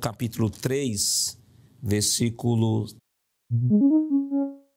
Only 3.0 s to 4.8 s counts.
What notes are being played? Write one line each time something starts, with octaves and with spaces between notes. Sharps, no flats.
A#2
B2
G#3
C#4
D#4
C#4
C#4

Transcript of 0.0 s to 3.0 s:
capítulo 3, versículo